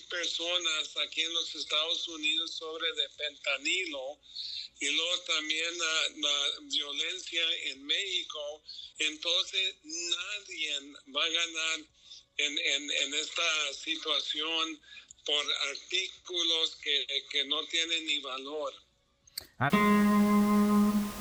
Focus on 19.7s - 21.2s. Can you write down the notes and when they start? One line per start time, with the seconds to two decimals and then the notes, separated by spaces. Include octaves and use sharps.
19.73 G#3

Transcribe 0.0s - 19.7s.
personas aquí en los Estados Unidos sobre de pentanilo y luego también la, violencia en México. Entonces nadie va a ganar en, en, esta situación por artículos que, que no tienen ni valor. A